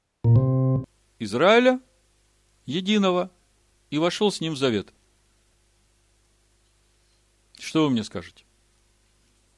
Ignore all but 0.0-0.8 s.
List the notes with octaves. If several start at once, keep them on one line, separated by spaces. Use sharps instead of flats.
A#2
C3